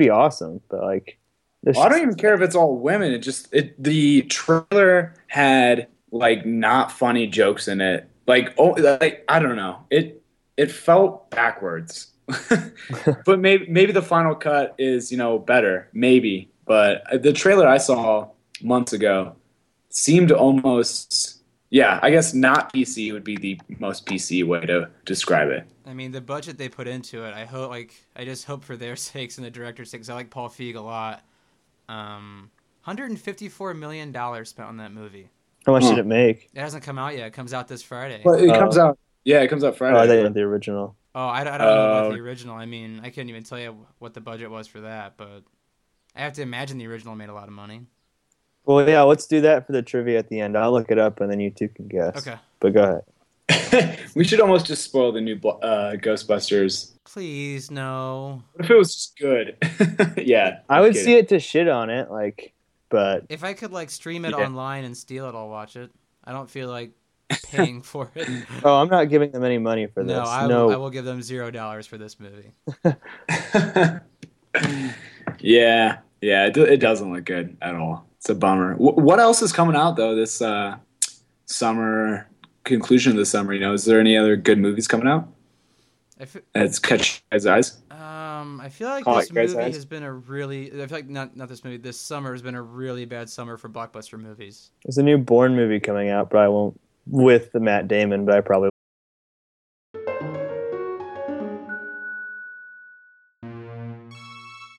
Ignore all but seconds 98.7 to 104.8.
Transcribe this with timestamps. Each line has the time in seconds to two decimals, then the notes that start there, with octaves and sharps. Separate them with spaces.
99.94 A4
100.07 C5
100.21 D#3
100.34 C#5
100.49 A#4
100.72 F#4
101.00 G#5
101.15 C#5
101.28 D4
101.40 G#3
101.69 F#6
103.43 A#2
104.11 C#6 E6